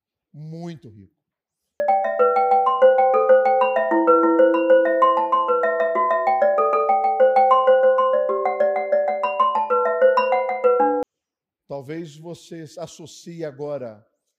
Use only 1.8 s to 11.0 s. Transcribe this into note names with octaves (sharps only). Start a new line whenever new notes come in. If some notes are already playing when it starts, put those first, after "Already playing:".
Already playing: D5
G5
E5
B4
G5
G5
C6
C5
G5
A4
C5
G5
B5
E5
E4
B4
E4
C5
B5
C5
E5
C6
A5
C6
B4
E5
E5
F#4
E5
G5
D5
A4
A4
G5
G5
C5
G5
C6
C5
C5
C6
D5
G4
F#5
D5
F#5
D5
F#5
B5
C6
A5
B4
E5
C5
B5
F#5
F#5
B4
D4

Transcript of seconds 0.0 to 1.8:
muito rico.